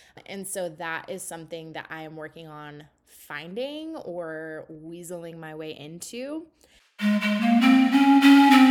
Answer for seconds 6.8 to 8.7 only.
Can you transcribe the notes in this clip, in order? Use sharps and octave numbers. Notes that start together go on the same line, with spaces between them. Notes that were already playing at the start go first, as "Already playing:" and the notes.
G#3
G#3
A#3
C4
C#4
C#4
C4